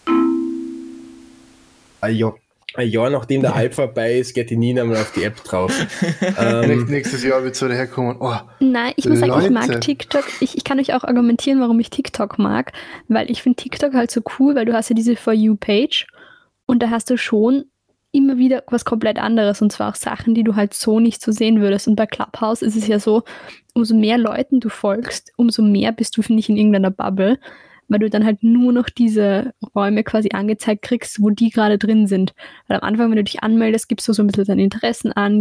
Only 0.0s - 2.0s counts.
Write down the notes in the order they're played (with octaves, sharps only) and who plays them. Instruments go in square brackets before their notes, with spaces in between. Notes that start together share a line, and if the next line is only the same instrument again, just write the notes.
[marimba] A#3 C4 E4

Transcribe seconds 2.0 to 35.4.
Ein Jahr, ein Jahr nachdem der Hype vorbei ist, geht die Nina mal auf die App drauf. Ähm, nächstes Jahr wird so daherkommen, oh, Nein, ich muss sagen, ich Leute. mag TikTok. Ich, ich kann euch auch argumentieren, warum ich TikTok mag, weil ich finde TikTok halt so cool, weil du hast ja diese For You-Page und da hast du schon immer wieder was komplett anderes und zwar auch Sachen, die du halt so nicht so sehen würdest. Und bei Clubhouse ist es ja so, umso mehr Leuten du folgst, umso mehr bist du, finde ich, in irgendeiner Bubble, weil du dann halt nur noch diese Räume quasi angezeigt kriegst, wo die gerade drin sind. Weil am Anfang, wenn du dich anmeldest, gibst du so ein bisschen deine Interessen an,